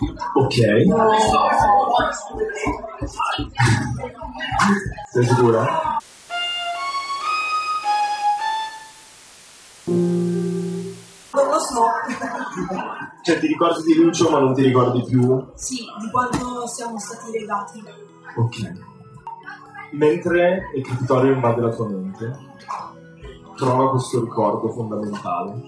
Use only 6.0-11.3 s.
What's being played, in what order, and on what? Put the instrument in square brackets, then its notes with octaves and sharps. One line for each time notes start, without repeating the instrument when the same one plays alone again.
[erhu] F5
C#6
D#6
G#5
A5
[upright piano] A#2 F3 [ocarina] G4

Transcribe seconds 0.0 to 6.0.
Ok, sei sicura?